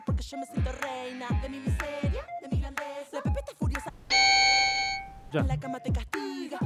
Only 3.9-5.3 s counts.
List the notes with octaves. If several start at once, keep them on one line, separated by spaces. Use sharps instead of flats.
G5 C#7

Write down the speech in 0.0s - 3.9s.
porque yo me siento reina. De mi miseria, de mi grandeza. La pepita furiosa